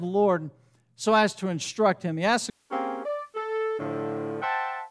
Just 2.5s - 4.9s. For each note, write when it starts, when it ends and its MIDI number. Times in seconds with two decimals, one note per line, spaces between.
2.71 3.03 58
2.71 3.03 60
2.71 3.03 61
2.71 3.03 67
2.71 3.03 68
2.71 3.03 70
3.05 3.24 74
3.35 3.76 69
3.79 4.38 45
3.79 4.38 50
3.79 4.38 53
4.42 4.82 72
4.42 4.82 76
4.42 4.82 78
4.42 4.82 79
4.42 4.82 81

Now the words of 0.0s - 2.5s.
the Lord so as to instruct him. He asks